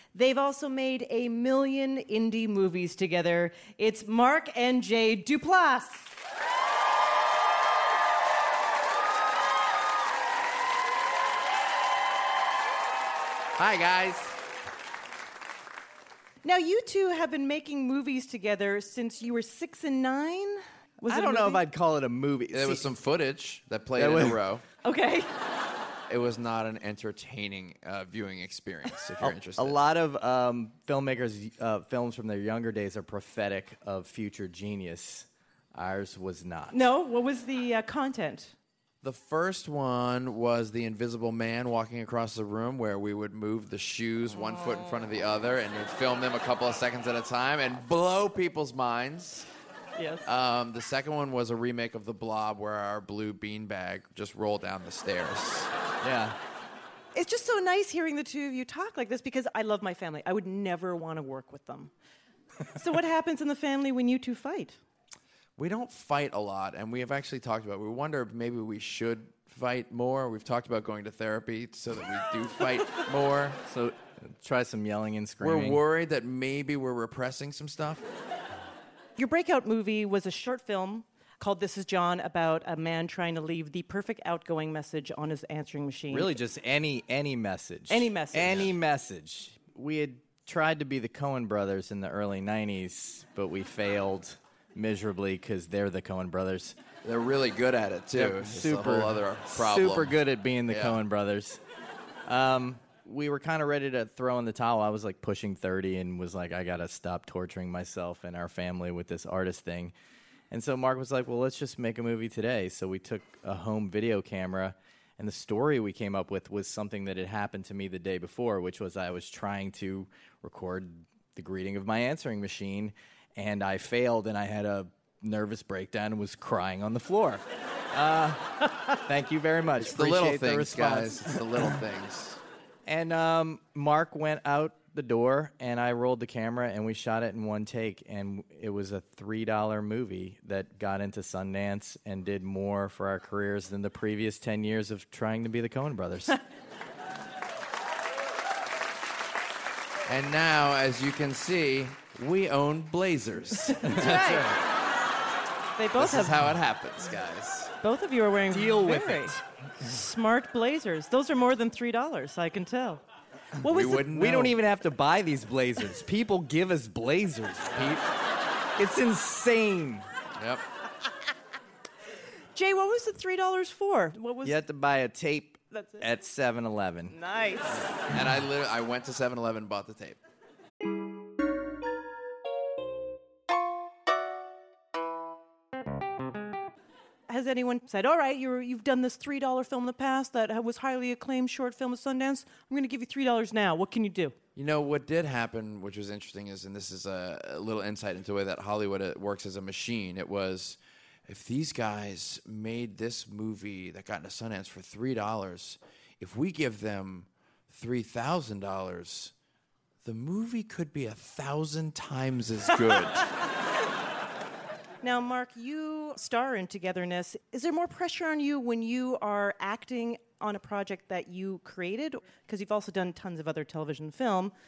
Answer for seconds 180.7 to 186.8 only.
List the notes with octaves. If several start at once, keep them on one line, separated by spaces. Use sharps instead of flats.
G3 E4 G#4
G#1 D4 D#4 C#5 C#6 F6
B4 A#5 F6 G#6 A6
A#4 C#5 F5
B1 C5
F4 A5 C#6
F#4 D5 E5 F#5
E3
C4
C#2
G4
C3
G#3
G4